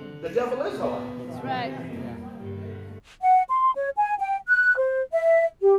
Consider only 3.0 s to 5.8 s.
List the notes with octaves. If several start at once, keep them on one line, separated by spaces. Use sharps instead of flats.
F#5
C6
C#5
G#5
G5
F#6
C5
E5
G4